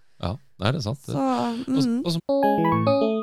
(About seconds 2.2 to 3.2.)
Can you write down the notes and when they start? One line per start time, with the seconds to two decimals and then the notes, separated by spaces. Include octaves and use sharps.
2.29 C#4
2.43 G#3 G#5
2.58 E3
2.65 B5
2.72 A2 C#6
2.87 C#4 D#6
3.01 A3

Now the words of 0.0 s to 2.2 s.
Ja, det er sant. Så Og, mm, og så